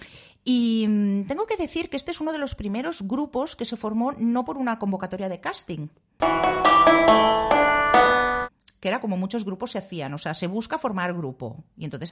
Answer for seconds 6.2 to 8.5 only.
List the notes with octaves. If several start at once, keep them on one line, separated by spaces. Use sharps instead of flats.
E3 F#4
F#4
E3 G4
E4
A3
D4
B3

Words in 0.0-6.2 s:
Y mm, tengo que decir que este es uno de los primeros grupos que se formó no por una convocatoria de casting,